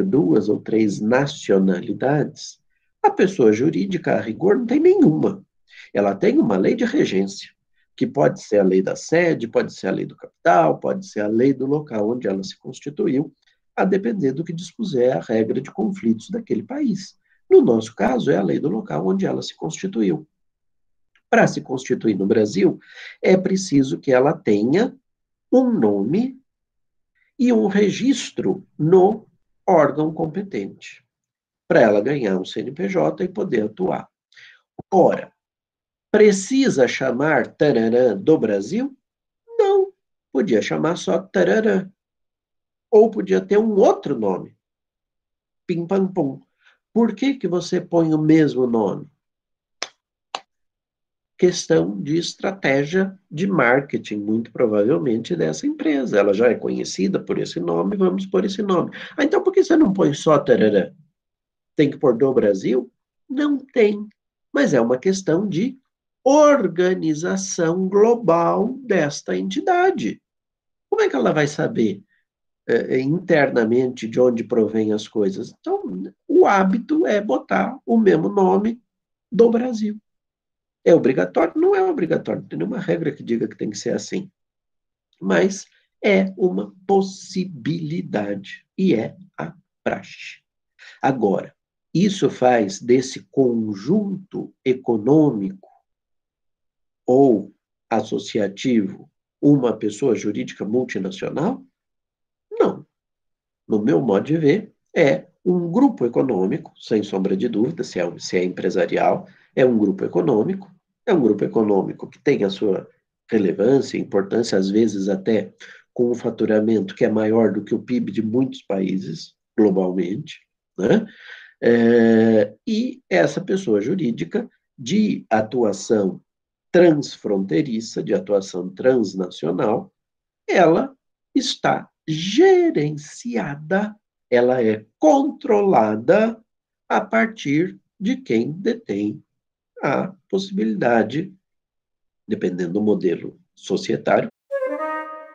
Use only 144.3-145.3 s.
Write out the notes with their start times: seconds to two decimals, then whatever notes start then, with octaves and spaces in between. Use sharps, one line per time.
144.51 C#5
144.60 C5
144.68 D4
144.77 D#4